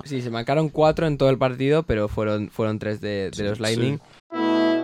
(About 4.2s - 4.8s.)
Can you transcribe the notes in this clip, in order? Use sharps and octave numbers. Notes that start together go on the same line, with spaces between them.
B2 A3 B3 E4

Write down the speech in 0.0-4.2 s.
Sí, se marcaron cuatro en todo el partido, pero fueron, fueron tres de, de los Lightning, sí.